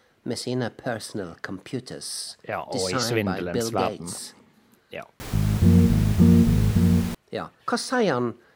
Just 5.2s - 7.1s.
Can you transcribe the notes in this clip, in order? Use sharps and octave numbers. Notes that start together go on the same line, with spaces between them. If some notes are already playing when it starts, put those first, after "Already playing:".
G#1
F#2 F3 A#3
G#1
F#2 F3 A#3
G#1
F#2 F3 A#3